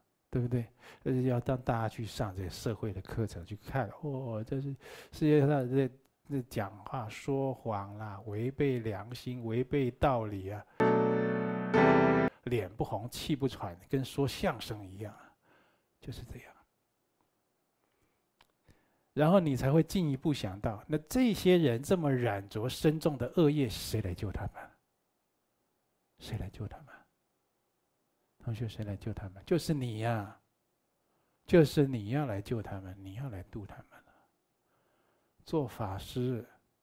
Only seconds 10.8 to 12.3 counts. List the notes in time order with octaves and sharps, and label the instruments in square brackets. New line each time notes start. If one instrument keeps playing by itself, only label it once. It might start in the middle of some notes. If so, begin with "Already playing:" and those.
Already playing: [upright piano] B2 F#3 A3 D4 A4
E2 C3 E3 G3 A4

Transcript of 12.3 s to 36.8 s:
脸不红气不喘，跟说相声一样，就是这样。然后你才会进一步想到，那这些人这么染着深重的恶业，谁来救他们？谁来救他们？同学，谁来救他们？就是你呀、就是你要来救他们，你要来度他们了。做法师